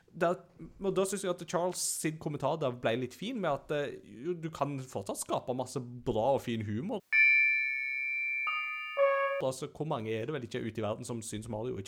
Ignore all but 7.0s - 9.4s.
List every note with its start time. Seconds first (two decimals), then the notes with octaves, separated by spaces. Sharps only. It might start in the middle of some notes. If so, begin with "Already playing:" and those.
7.13 A6 C#7 D7
8.47 D#6
8.98 C#5